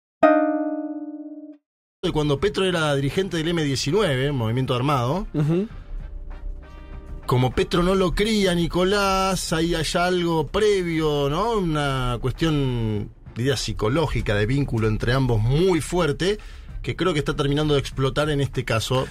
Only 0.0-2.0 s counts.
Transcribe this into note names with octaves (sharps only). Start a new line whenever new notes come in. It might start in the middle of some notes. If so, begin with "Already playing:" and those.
D4 D#4 D#5 F5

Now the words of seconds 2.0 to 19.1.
de cuando Petro era dirigente del M19, Movimiento Armado. Como Petro no lo cría, Nicolás, ahí hay algo previo, ¿no? Una cuestión, diría, psicológica de vínculo entre ambos muy fuerte, que creo que está terminando de explotar en este caso